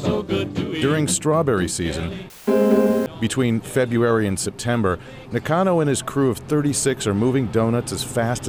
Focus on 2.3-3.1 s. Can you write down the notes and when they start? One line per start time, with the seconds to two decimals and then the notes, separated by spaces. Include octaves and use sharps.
2.47 G#3 C4
2.71 G#3 C4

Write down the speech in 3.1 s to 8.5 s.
between February and September, Nakano and his crew of 36 are moving donuts as fast